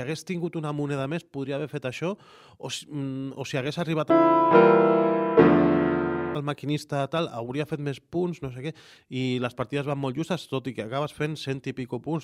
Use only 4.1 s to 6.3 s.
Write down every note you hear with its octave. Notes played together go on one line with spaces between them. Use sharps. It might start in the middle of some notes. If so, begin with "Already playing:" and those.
Already playing: D3 F3 C4 E4 F4
E3 G3 A#3 F4 A#4
E2 D3 F3 A3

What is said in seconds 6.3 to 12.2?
el maquinista tal, hauria fet més punts, no sé què, i les partides van molt justes, tot i que acabes fent cent i pico punts,